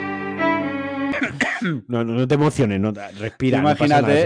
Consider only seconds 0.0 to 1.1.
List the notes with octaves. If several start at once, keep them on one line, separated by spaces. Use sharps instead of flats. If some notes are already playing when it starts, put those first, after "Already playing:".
Already playing: G2 D3 G4
E4
C#4